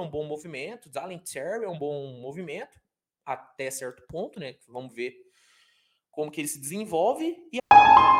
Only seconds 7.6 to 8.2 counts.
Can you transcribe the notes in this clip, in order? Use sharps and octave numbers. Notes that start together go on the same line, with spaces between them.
G#5
A5
C6